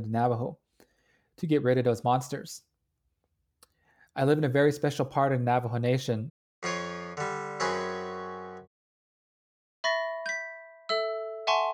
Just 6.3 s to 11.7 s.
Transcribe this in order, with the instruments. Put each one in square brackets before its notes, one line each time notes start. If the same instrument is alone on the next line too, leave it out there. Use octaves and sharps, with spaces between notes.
[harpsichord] F2 F3 F4 C#5
D3 G3
F#2 C4 C#4 F#4 G#4 B4
[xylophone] E5 B5 C#6 A6 A#6
G6 B6
A4 E5 E6
E5 F#5 G#5 A5 C6 C#6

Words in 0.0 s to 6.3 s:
the Navajo, to get rid of those monsters. I live in a very special part of the Navajo Nation.